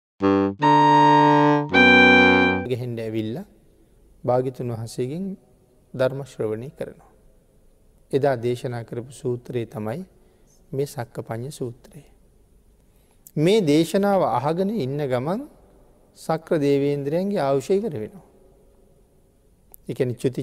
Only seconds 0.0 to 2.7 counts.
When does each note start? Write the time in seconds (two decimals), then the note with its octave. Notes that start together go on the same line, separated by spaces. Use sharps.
0.22 G2
0.62 D3 A#5
1.72 F#2 B3 G5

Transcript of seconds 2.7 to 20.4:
ගැහෙන්ඩ ඇවිල්ල භාගිතුන් වහන්සේගෙන් ධර්මශ්‍රවණය කරනවා. එදා දේශනා කරපු සූත්‍රයේ තමයි මේ සක්ක පඥ සූත්‍රයේ. මේ දේශනාව අහගෙන ඉන්න ගමන් සක්‍ර දේවේන්ද්‍රයන්ගේ ආවුෂයකර වෙනවා. එකන චුති